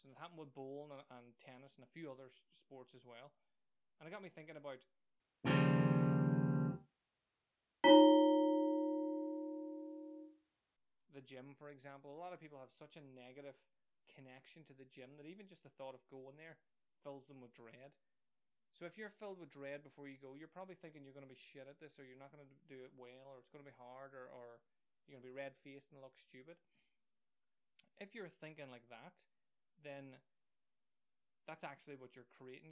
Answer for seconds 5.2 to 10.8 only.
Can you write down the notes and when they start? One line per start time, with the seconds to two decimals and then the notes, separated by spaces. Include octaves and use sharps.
5.44 D#2 C#3 F3 G3
7.84 D#4 F4 C#5 A#5 B6 G7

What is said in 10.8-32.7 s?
the gym, for example. A lot of people have such a negative connection to the gym that even just the thought of going there fills them with dread. So if you're filled with dread before you go, you're probably thinking you're going to be shit at this, or you're not going to do it well, or it's going to be hard, or, or you're going to be red faced and look stupid. If you're thinking like that, then that's actually what you're creating.